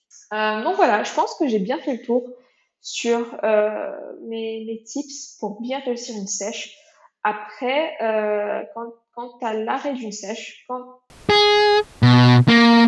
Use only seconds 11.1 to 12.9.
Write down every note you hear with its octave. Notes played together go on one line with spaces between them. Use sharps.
G#4
B2
A#3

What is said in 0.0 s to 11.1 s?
Euh, donc voilà, je pense que j'ai bien fait le tour sur euh, mes, mes, tips pour bien réussir une sèche. Après, euh, quand, quand tu as l'arrêt d'une sèche, quand,